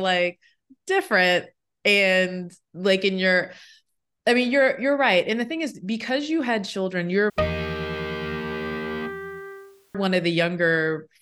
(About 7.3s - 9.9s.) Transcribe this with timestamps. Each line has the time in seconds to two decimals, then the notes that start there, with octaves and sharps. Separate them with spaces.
7.38 E2 F3 A#3 D#4 G4 D#5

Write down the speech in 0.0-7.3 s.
like different and like in your I mean, you're you're right. And the thing is, because you had children, you're